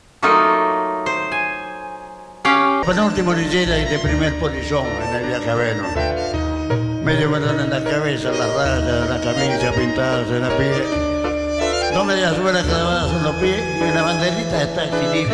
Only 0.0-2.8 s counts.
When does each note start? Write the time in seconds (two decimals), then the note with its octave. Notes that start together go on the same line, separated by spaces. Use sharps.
0.23 F#3 A3 A#3 D#4 F4
1.06 C5
1.32 G#5
2.45 C#4 G4 F5 G5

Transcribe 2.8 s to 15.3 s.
penúltimo lillera y de primer polizón en el viaje a Venus. Me en la cabeza las rayas de la camisa pintadas en la piel. Dos medias suelas clavadas en los pies y una banderita de taxi